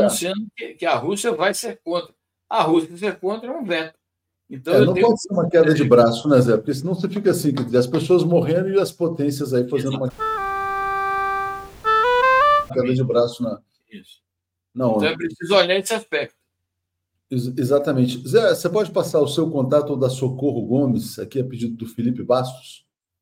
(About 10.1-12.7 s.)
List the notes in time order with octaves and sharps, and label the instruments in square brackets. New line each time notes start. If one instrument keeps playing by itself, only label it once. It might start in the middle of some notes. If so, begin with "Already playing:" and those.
[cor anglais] A4
G4
A4
B4
C5
D5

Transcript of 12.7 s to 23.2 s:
uma queda de braço na. Isso. Não, então é preciso olhar esse aspecto. Exatamente. Zé, você pode passar o seu contato da Socorro Gomes, aqui a pedido do Felipe Bastos?